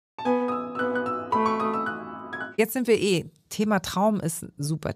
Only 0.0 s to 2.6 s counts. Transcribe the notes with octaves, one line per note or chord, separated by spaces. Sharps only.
A5
B3 G#5
D#6
E6
E6
B3 F#6
F#6
E6
A3 B5
C#6
D#6
E6
F#6
G#6
F#6